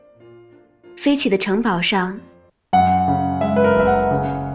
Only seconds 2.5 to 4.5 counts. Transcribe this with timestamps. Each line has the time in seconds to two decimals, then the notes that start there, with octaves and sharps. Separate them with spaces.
2.73 F#2 F#5
3.08 C#3
3.41 G#3 E5
3.56 B4
3.64 A#4
3.76 F#1 E5
3.87 F#5
4.11 C#3